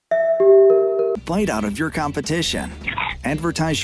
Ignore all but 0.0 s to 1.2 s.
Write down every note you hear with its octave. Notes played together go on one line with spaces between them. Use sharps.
E5
G4
A#4
A#4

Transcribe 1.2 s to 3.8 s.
bite out of your competition. Advertise